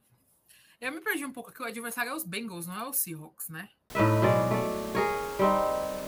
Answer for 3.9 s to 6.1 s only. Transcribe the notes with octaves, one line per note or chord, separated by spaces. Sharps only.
A2 D#4 B4 E5
B2 F#3 G#3 D5
A3 D5
G#4 A#4 C#5
G3 C4 D#4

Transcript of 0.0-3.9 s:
Eu me perdi um pouco, que o adversário é os Bengals, não é o Seahawks, né?